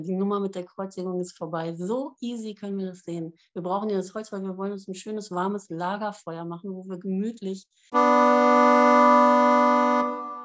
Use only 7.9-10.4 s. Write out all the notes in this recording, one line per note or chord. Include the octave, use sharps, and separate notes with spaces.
B3 D4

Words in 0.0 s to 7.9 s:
die Nummer mit der Kreuzigung ist vorbei. So easy können wir das sehen. Wir brauchen ja das Holz, weil wir wollen uns ein schönes, warmes Lagerfeuer machen, wo wir gemütlich